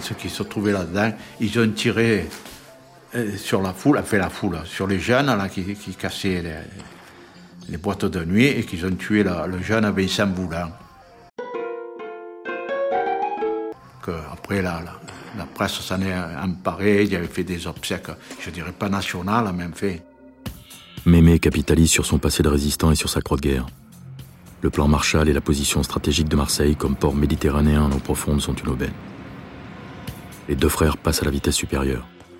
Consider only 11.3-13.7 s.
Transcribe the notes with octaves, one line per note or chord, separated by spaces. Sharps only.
B4
F4 A#4
F4 A4
F4 A#4 C5
C#5
E4 G4 A#4 F#5
G5
G#5
E4 A4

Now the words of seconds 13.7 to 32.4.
Après, la, presse s'en est emparée, il avait fait des obsèques, je dirais pas nationales, même. Mémé capitalise sur son passé de résistant et sur sa croix de guerre. Le plan Marshall et la position stratégique de Marseille comme port méditerranéen en eau profonde sont une aubaine. Les deux frères passent à la vitesse supérieure.